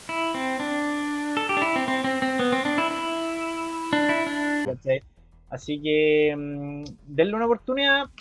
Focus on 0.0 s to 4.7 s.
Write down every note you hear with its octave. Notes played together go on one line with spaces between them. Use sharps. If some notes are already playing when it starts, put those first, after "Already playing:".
E4
C4
D4
A4
G4
D4
E4
C4
C4
C4
C4
B3
C4
D4
E4
E4
D4
E4
D4